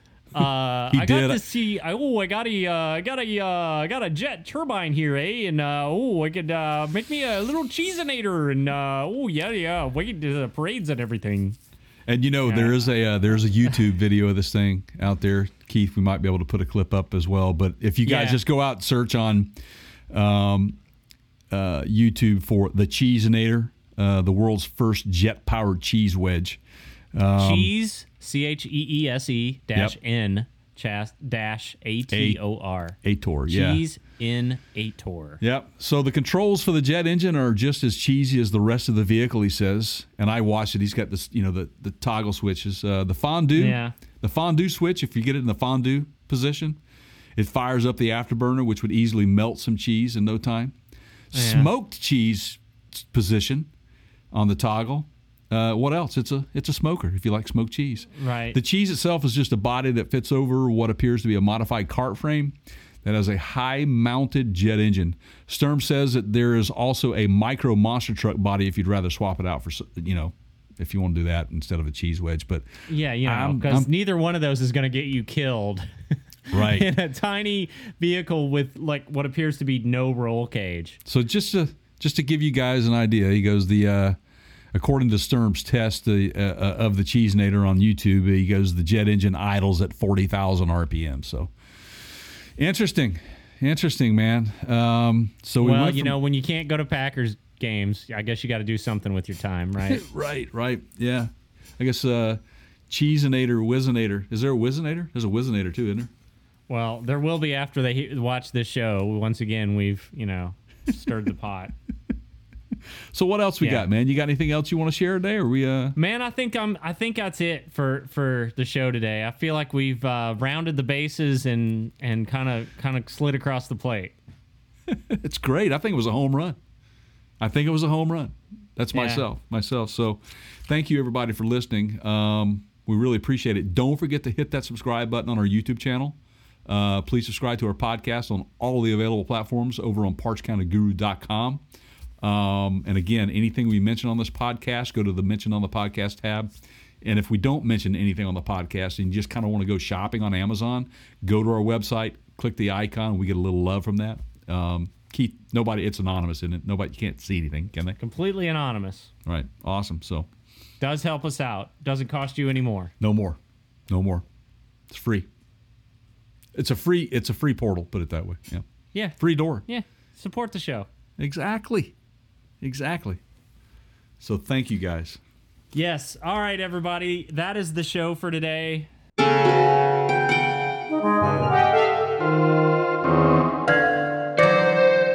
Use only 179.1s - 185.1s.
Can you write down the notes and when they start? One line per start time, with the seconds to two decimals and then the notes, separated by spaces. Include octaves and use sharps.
179.18 C#3 C#4 A4 D6
179.45 F#4 B4
180.09 G5
180.29 F#5 G5
180.89 D#4
181.02 G#3
181.21 G2 C#3 G#5
181.38 A#2 F6
181.49 G4 D#5 F#5 G5
181.72 A4 E5 F5
182.20 D#3 F4 C5
183.04 E2 D#3 C4 C#4
183.68 D3 B4 D5 F5 G#6
184.39 E3 F#3 C5 D5 A#6 C#7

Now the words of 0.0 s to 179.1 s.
uh, I did. got to see. Oh, I got a, uh, I got a, uh, I got a jet turbine here, eh? And uh, oh, I could uh, make me a little cheesinator, and uh, oh yeah, yeah, wait to the parades and everything. and you know there is a uh, there's a YouTube video of this thing out there, Keith. We might be able to put a clip up as well. But if you guys Yeah. just go out and search on um, uh, YouTube for the Cheesinator, uh, the world's first jet powered cheese wedge. Um, Cheese, C H E E S E dash Yep. N chas dash A T O R. Ator, yeah. Cheese in Ator. Yep. So the controls for the jet engine are just as cheesy as the rest of the vehicle, he says. And I watched it. He's got this, you know, the, the toggle switches. Uh, the fondue, Yeah. the fondue switch, if you get it in the fondue position, it fires up the afterburner, which would easily melt some cheese in no time. Yeah. Smoked cheese position on the toggle. Uh, what else? It's a it's a smoker if you like smoked cheese. Right. The cheese itself is just a body that fits over what appears to be a modified cart frame that has a high mounted jet engine. Sturm says that there is also a micro monster truck body if you'd rather swap it out for, you know, if you want to do that instead of a cheese wedge. But Yeah, you know, because neither one of those is going to get you killed. Right. in a tiny vehicle with like what appears to be no roll cage. So just to just to give you guys an idea, he goes the uh, according to Sturm's test the, uh, uh, of the Cheesinator on YouTube, he goes the jet engine idles at forty thousand RPM. So interesting, interesting, man. Um, so we well, went you know, when you can't go to Packers games, I guess you got to do something with your time, right? right, right, yeah. I guess uh, Cheesinator, Whizzinator. Is there a Whizzinator? There's a Whizzinator too, isn't there? well, there will be after they watch this show. Once again, we've you know stirred the pot. So what else we Yeah. got, man? You got anything else you want to share today? Or we uh Man, I think I'm. I think that's it for for the show today. I feel like we've uh, rounded the bases and and kind of kind of slid across the plate. It's great. I think it was a home run. I think it was a home run. That's Yeah. myself. Myself. So thank you everybody for listening. Um, we really appreciate it. Don't forget to hit that subscribe button on our YouTube channel. Uh, please subscribe to our podcast on all the available platforms over on partscounterguru.com. Um, and again, anything we mention on this podcast, go to the mention on the podcast tab. And if we don't mention anything on the podcast and you just kind of want to go shopping on Amazon, go to our website, click the icon, we get a little love from that. Um, Keith, nobody, it's anonymous, isn't it? Nobody, you can't see anything, can they? Completely anonymous. All right, awesome. So, Does help us out. Doesn't cost you any more. no more, no more. It's free. It's a free, it's a free portal. Put it that way. Yeah, Yeah. free door. Yeah. Support the show. Exactly, exactly. So, thank you guys. Yes. All right, everybody. That is the show for today.